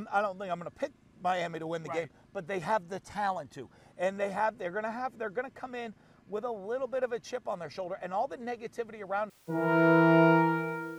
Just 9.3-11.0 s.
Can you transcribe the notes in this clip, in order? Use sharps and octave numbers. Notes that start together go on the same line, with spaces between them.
E3 A#4